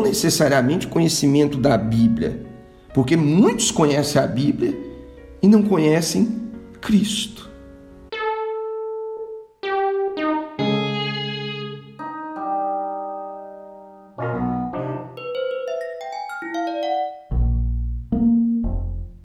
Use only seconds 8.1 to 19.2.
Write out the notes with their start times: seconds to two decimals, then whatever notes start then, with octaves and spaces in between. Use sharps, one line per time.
8.12 A4
9.63 G4
10.17 D#4
10.59 C#3 G#3 G#4 A4
11.99 D#4
12.36 G3
14.18 B2 C#4 F4 A#4
14.33 B1 B3
14.73 C3 F3 D4 D#4
15.17 B4
15.35 C5
15.51 B4
15.68 E5
15.81 A#6
16.01 G5
16.13 G#5
16.29 F6
16.42 E4
16.54 F5
16.67 D5
16.83 F#5
17.31 A#1
18.12 A#3
18.64 F1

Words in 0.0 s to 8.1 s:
necessariamente o conhecimento da Bíblia, porque muitos conhecem a Bíblia e não conhecem Cristo.